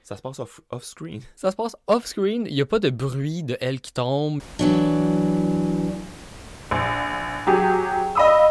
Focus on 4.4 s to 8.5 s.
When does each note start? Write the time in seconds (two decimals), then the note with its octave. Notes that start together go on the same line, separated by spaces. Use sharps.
4.59 E3 F#3 D4
6.71 A#1
7.47 F#3 G4 G#4
8.15 D#5 F5 B5 D#6 E6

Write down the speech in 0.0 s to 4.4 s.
Ça se passe off- off-screen. Ça se passe off-screen. Il y a pas de bruit de elle qui tombe.